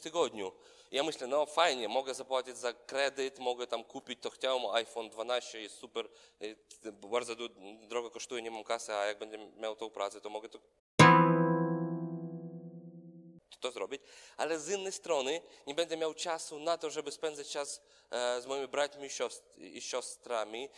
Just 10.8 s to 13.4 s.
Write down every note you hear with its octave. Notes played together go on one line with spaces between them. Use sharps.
E3 F3 B3 C4 E4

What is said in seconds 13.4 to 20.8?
to zrobić. Ale z innej strony nie będę miał czasu na to, żeby spędzać czas e, z moimi braćmi i siostrami.